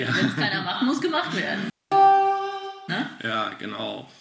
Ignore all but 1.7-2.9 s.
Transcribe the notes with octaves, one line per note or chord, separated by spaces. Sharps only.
G4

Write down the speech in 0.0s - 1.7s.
Ja. Wenn es keiner macht, muss gemacht werden.